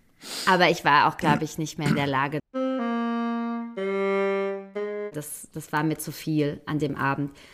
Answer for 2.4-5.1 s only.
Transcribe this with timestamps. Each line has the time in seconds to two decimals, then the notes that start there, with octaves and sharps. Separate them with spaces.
2.54 C4
2.79 A#3
3.77 G3
4.76 G#3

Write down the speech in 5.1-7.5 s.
Das, das war mir zu viel an dem Abend.